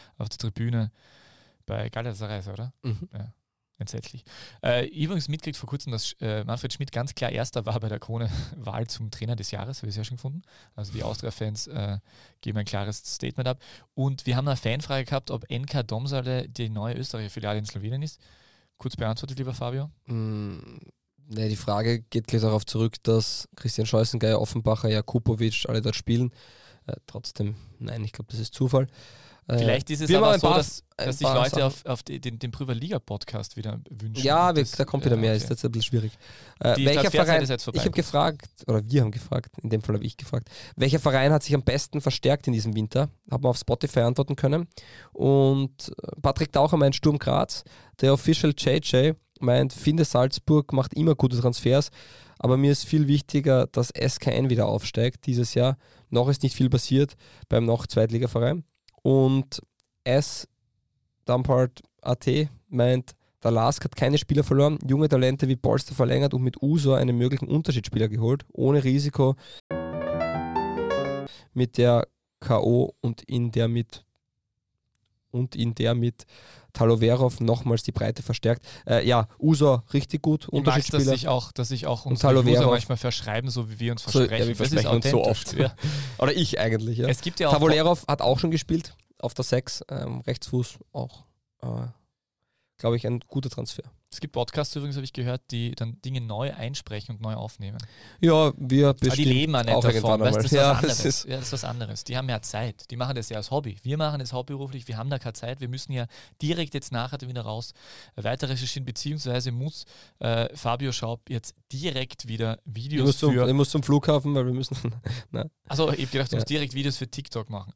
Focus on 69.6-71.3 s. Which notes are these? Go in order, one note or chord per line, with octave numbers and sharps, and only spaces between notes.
E2 C#5
E2 D5
C#5
D5
E2
E5
E2 G5
G3 A5
G3 A#4
C#5
C#3
C#5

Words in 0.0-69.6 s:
auf der Tribüne bei Galatasaray, oder? mhm. Entsetzlich. Äh, übrigens mitkriegt vor kurzem, dass äh, Manfred Schmidt ganz klar Erster war bei der Krone-Wahl zum Trainer des Jahres, habe ich sehr schön gefunden. Also die Austria-Fans äh, geben ein klares Statement ab. Und wir haben eine Fanfrage gehabt, ob NK Domsale die neue Österreicher Filiale in Slowenien ist. Kurz beantwortet, lieber Fabio? Mm, ne, die Frage geht gleich darauf zurück, dass Christian Scheußengeier, Offenbacher, Jakubovic alle dort spielen. Äh, trotzdem, nein, ich glaube, das ist Zufall. Äh, Vielleicht ist es wir aber so, paar- dass, dass sich Leute Sachen- auf, auf die, den, den Prüfer Liga Podcast wieder wünschen. Ja, das- da kommt wieder mehr, okay. ist jetzt ein bisschen schwierig. Äh, welcher Verein, ich habe gefragt, oder wir haben gefragt, in dem Fall habe ich gefragt, welcher Verein hat sich am besten verstärkt in diesem Winter? Haben wir auf Spotify antworten können. Und äh, Patrick Taucher meint Sturm Graz, der Official JJ meint, finde Salzburg macht immer gute Transfers, aber mir ist viel wichtiger, dass SKN wieder aufsteigt dieses Jahr. Noch ist nicht viel passiert beim noch Zweitligaverein. Und S. Dumpard AT meint, der Lask hat keine Spieler verloren, junge Talente wie Polster verlängert und mit Usor einen möglichen Unterschiedsspieler geholt, ohne Risiko